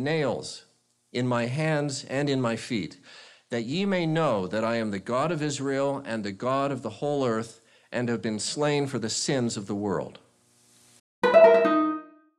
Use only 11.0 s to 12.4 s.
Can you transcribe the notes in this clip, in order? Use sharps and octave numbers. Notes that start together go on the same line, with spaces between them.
B4
E5
A#4
E5
D#4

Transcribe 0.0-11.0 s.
nails in my hands and in my feet, that ye may know that I am the God of Israel and the God of the whole earth, and have been slain for the sins of the world.